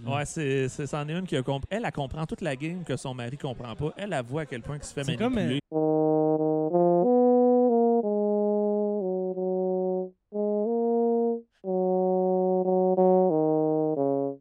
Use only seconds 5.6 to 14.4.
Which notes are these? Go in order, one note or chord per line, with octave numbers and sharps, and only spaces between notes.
D#3
D#3
F3
B3
A#3
G#3
F#3
F#3
G#3
A#3
F#3
F#3
F#3
D#3
C#3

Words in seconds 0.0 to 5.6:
là. Ouais, c'est, c'est, c'en est une qui a compris. Elle, elle comprend toute la game que son mari comprend pas. Elle, elle voit à quel point il se fait c'est manipuler.